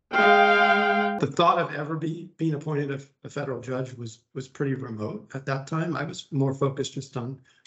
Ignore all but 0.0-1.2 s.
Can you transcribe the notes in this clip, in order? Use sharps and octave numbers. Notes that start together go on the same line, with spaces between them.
G#3 F5 G5